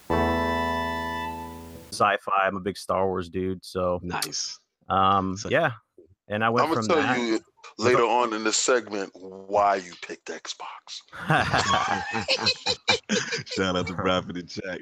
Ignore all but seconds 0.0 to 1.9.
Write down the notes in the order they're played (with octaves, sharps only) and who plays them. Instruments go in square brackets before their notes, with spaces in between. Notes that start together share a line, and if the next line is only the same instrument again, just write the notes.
[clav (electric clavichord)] E2 A3 [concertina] A5 B5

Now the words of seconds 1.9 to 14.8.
sci-fi. I'm a big Star Wars dude, so nice. Um, so, yeah, and I went I'm from that. You later on in this segment why you picked Xbox. Shout out to Brad for the chat.